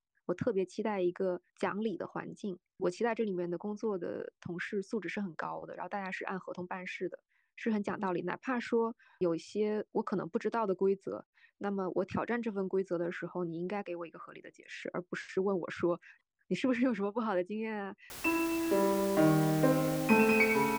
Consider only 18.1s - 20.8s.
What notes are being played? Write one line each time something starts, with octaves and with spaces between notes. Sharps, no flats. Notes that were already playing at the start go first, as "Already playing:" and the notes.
E4 E7
G3
D#3
C4
A3 D#7
E7
D#7
C#7
C#3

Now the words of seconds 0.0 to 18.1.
我特别期待一个讲理的环境。我期待这里面的工作的同事素质是很高的，然后大家是按合同办事的，是很讲道理。哪怕说有一些我可能不知道的规则，那么我挑战这份规则的时候，你应该给我一个合理的解释，而不是问我说你是不是有什么不好的经验啊？